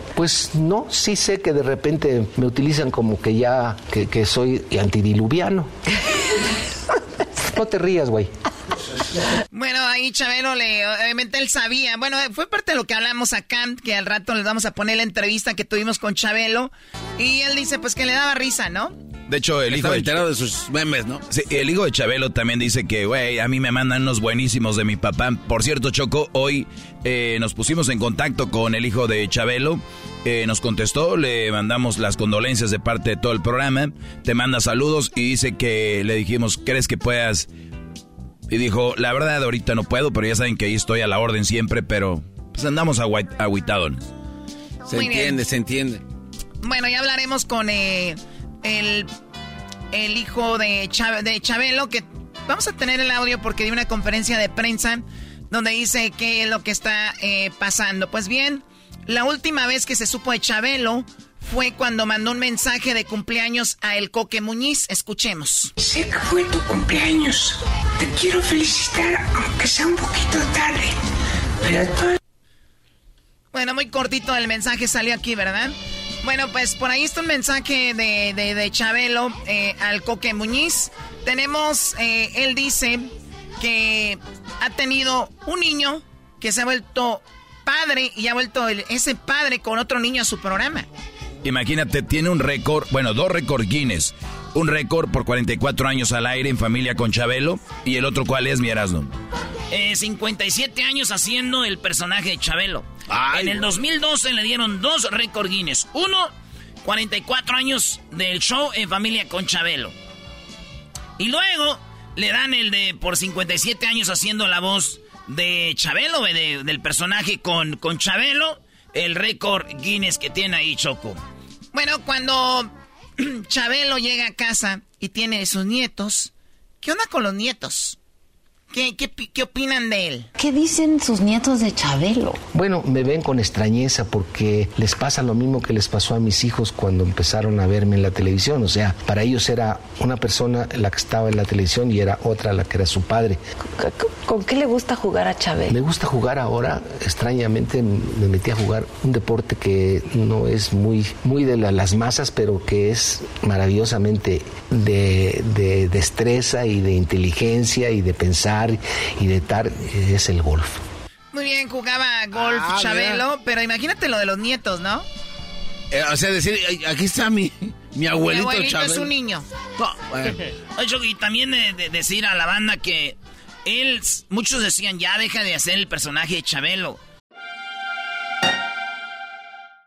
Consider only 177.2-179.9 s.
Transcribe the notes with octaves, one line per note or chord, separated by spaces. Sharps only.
F5 G5
A#5